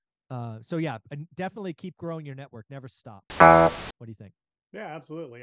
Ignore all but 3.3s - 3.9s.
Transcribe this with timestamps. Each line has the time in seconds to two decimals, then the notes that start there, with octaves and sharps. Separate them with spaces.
3.40 E2 E3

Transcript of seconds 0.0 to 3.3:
Uh, so yeah definitely keep growing your network never stop.